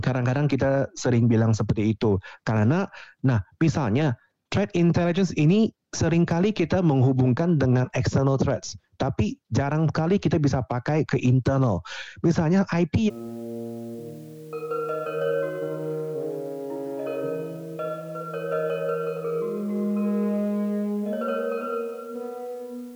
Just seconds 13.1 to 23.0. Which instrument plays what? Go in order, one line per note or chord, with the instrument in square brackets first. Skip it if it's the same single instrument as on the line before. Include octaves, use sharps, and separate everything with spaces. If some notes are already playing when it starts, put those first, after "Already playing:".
Already playing: [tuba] A#2 [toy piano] A#4
[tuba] D#3
[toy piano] A#4
B4
B4 D#5
[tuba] D#3 [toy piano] A#4 C#5
[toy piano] C#5
B4
F#4
[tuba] D#3
C#3
[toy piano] E4
D#5
A#4 C#5
[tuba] E3
[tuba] E3 [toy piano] B4 D#5
[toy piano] B4
A#4 C#5
B4 D#5
A#4 C#5
B4
A#4
A#4
G#4
[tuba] G#3 [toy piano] F#4
[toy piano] F#4
A#4
[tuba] A#3 [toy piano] D#5
[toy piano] C#5
B4
A#4 C#5
A#4
[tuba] B3 [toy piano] B4
[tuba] B3